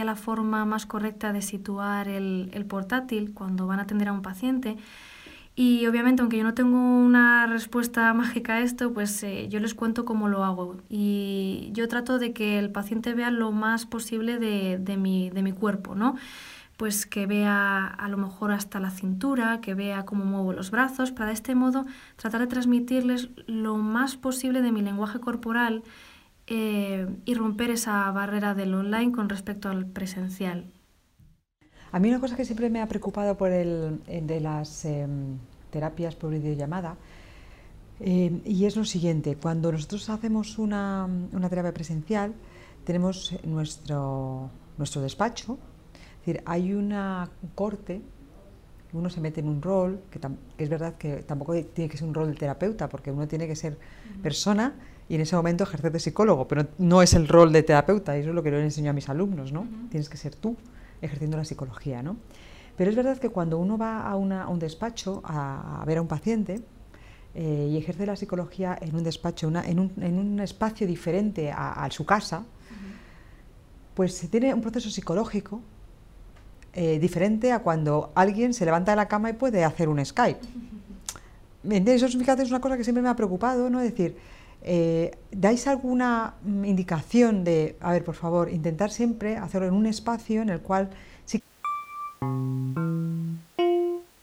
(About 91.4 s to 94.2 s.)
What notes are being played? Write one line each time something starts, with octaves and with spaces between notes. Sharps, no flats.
D6
C3
E3
F4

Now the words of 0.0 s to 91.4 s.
la forma más correcta de situar el, el, portátil cuando van a atender a un paciente. Y obviamente, aunque yo no tengo una respuesta mágica a esto, pues eh, yo les cuento cómo lo hago. Y yo trato de que el paciente vea lo más posible de, de, mi, de mi cuerpo, ¿no? Pues que vea a lo mejor hasta la cintura, que vea cómo muevo los brazos, para de este modo tratar de transmitirles lo más posible de mi lenguaje corporal eh, y romper esa barrera del online con respecto al presencial. A mí una cosa que siempre me ha preocupado por el, de las em, terapias por videollamada eh, y es lo siguiente, cuando nosotros hacemos una, una terapia presencial tenemos nuestro, nuestro despacho, es decir, hay una, un corte, uno se mete en un rol, que, que, es verdad que tampoco tiene que ser un rol de terapeuta, porque uno tiene que ser persona y en ese momento ejercer de psicólogo, pero no es el rol de terapeuta, y eso es lo que yo le enseño a mis alumnos, ¿no? Tienes que ser tú ejerciendo la psicología, ¿no? Pero es verdad que cuando uno va a, un despacho a, ver a un paciente eh, y ejerce la psicología en un despacho, en, un, espacio diferente a, su casa, pues se tiene un proceso psicológico eh, diferente a cuando alguien se levanta de la cama y puede hacer un Skype. Eso fíjate, es una cosa que siempre me ha preocupado, ¿no? Es decir, eh, ¿Dais alguna mm, indicación de, a ver, por favor, intentar siempre hacerlo en un espacio en el cual sí